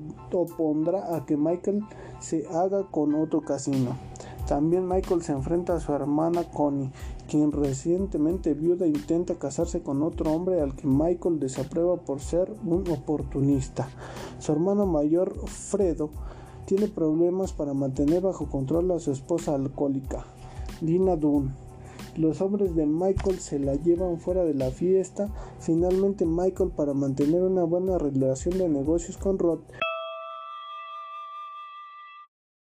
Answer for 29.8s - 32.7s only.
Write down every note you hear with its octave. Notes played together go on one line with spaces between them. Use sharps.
E5 D6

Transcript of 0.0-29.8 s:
opondrá a que Michael se haga con otro casino. También Michael se enfrenta a su hermana Connie, quien recientemente viuda intenta casarse con otro hombre al que Michael desaprueba por ser un oportunista. Su hermano mayor, Fredo, tiene problemas para mantener bajo control a su esposa alcohólica, Dina Dunn. Los hombres de Michael se la llevan fuera de la fiesta. Finalmente Michael para mantener una buena relación de negocios con Rod